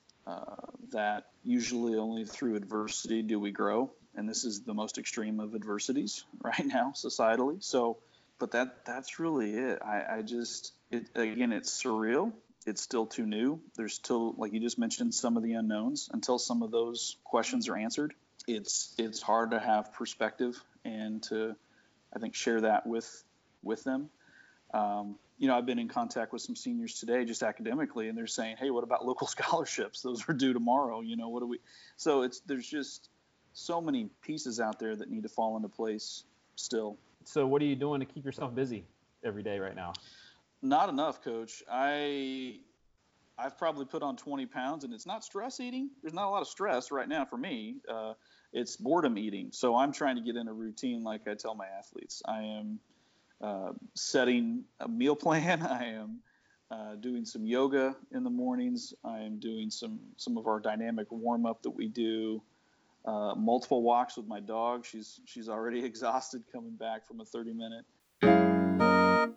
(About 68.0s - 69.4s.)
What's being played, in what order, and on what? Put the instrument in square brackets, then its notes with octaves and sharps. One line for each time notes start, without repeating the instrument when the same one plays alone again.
[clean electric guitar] F#2 [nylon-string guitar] G#3 C#4 E4 [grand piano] G#4 F5
[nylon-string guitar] A#3 C#4 [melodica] A#4 D#5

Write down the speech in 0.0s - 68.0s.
uh, that usually only through adversity do we grow. And this is the most extreme of adversities right now, societally. So, but that that's really it. I, I just, it, again, it's surreal it's still too new. There's still, like you just mentioned, some of the unknowns. Until some of those questions are answered, it's it's hard to have perspective and to, I think, share that with with them. Um, you know, I've been in contact with some seniors today, just academically, and they're saying, "Hey, what about local scholarships? Those are due tomorrow. You know, what do we?" So it's there's just so many pieces out there that need to fall into place still. So, what are you doing to keep yourself busy every day right now? Not enough, coach. I I've probably put on 20 pounds, and it's not stress eating. There's not a lot of stress right now for me. Uh, it's boredom eating. So I'm trying to get in a routine, like I tell my athletes. I am uh, setting a meal plan. I am uh, doing some yoga in the mornings. I am doing some some of our dynamic warm up that we do. Uh, multiple walks with my dog. She's she's already exhausted coming back from a 30 minute